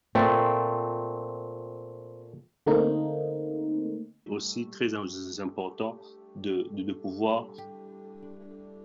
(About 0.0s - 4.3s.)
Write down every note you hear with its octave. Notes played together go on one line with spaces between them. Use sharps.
A#2 A3 C4
D3 A3 A#3 C4 D#4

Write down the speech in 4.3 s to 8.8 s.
aussi très important de pouvoir